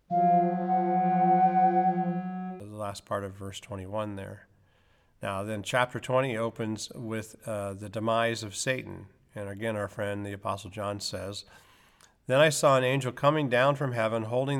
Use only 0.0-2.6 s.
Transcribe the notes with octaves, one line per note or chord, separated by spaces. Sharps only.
F3 F#3 F5
F#5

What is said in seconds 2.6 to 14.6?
the last part of verse 21 there. Now, then, chapter 20 opens with uh, the demise of Satan. And again, our friend the Apostle John says, then I saw an angel coming down from heaven, holding